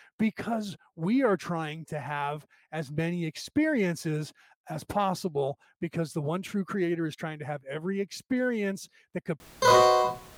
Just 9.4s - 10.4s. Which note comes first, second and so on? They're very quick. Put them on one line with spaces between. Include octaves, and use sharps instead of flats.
C5 B4 D#5 F#4